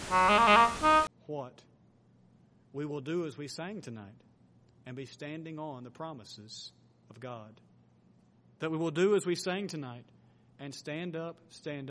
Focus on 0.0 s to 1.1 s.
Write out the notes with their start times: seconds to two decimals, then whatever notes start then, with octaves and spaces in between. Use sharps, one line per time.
0.11 F#3
0.29 G#3
0.38 A#3
0.47 G#3
0.56 A#3
0.83 D#4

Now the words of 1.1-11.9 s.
what, we will do as we sang tonight and be standing on the promises of God. That we will do as we sang tonight and stand up, stand